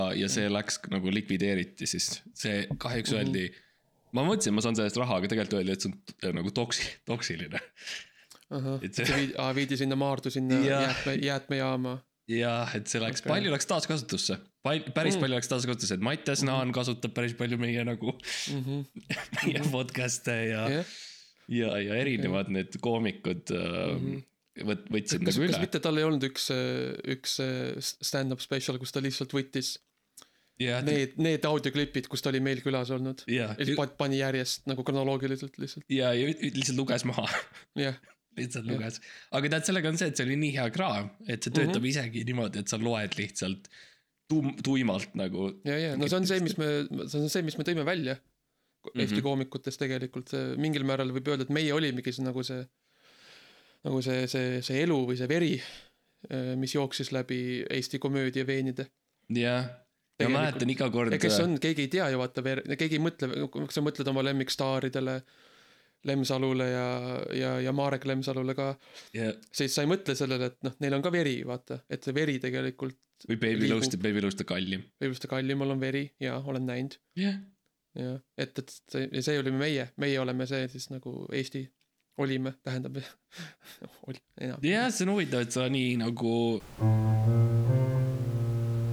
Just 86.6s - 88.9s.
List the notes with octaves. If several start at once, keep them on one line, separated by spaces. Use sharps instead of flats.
A2
A#2
C3
A#2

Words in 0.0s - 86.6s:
ja see läks nagu likvideeriti siis, see kahjuks Mhm. öeldi. ma mõtlesin, ma saan sellest raha, aga tegelikult öeldi, et see on t- nagu toksi-, toksiline. Et see- viidi, aa viidi sinna Maardu sinna Jah. jäätme, jäätmejaama. jah, et see läks okay., palju läks taaskasutusse. Pal-, päris Mm. mm. palju läks taaskasutusse, et Mattias Naan kasutab päris palju meie nagu meie podcast'e ja jah, ja, ja erinevad okay. need koomikud mm -hmm. võt-, võtsid kas, nagu kas üle. mitte tal ei olnud üks, üks äh, stand-up spetsial, kus ta lihtsalt võttis jah, need, need audioklipid, kus ta oli meil külas olnud. ja, ja siis pan- pani järjest nagu kronoloogiliselt lihtsalt, ja, ja lihtsalt luges maha, jah. Lihtsalt luges. aga tead, sellega on see, et see oli nii hea kraam, et see töötab mm -hmm. isegi niimoodi, et sa loed lihtsalt tum-, tuimalt nagu. ja, ja no see on see, mis me, see on see, mis me tõime välja Mhm. Eesti koomikutest tegelikult, see mingil määral võib öelda, et meie olimegi see nagu see, nagu see, see, see elu või see veri, mis jooksis läbi Eesti komöödia veenide. jah, ja Tegelikult. mäletan iga kord. kes on, keegi ei tea ju vaata, keegi ei mõtle, kui sa mõtled oma lemmikstaaridele, Lemsalule ja, ja, ja Marek Lemsalule ka, ja, siis sa ei mõtle sellele, et noh, neil on ka veri, vaata, et see veri tegelikult, või Baby Loast ja Baby Loast on kallim. võib-olla seda kallimal on veri ja olen näinud jah, ja et, et see, ja see olime meie, meie oleme see siis nagu Eesti olime, tähendab oli enam. jah, see on huvitav, et sa nii nagu,